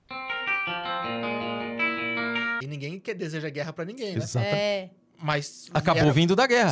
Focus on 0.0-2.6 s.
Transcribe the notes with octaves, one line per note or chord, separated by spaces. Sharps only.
C4
A#4
G4
F3
C4
A#2
G#3
A#2
A#2
E4
A#2
A#3
A#4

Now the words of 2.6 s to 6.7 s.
E ninguém quer, deseja guerra pra ninguém, né? Exato. É, Mas Acabou vieram- vindo da guerra.